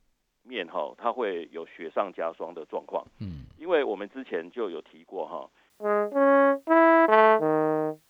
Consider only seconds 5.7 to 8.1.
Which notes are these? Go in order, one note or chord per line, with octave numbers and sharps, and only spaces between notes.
G#3
C#4
E4
A3
D#3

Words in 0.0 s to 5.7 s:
面哈，它会有雪上加霜的状况。嗯，因为我们之前就有提过哈，